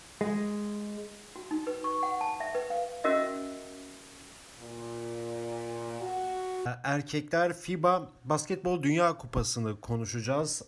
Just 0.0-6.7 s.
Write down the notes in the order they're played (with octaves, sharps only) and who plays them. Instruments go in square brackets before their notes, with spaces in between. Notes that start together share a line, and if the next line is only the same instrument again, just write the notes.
[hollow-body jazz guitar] G#3
[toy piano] F#4
D#4
B4
C#6
F#5
A5
E5
B4
F5
C#4 F#4 A#4 D#5 E5
[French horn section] A#2
F#4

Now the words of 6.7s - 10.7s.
erkekler FIBA Basketbol Dünya Kupası'nı konuşacağız.